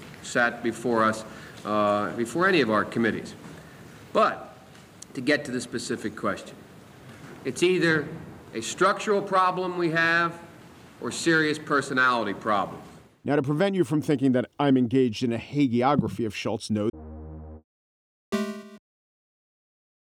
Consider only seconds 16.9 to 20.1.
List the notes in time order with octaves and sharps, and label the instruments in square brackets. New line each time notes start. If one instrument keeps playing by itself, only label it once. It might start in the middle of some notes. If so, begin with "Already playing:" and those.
[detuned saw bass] D#2
[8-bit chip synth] G#3 A3 G4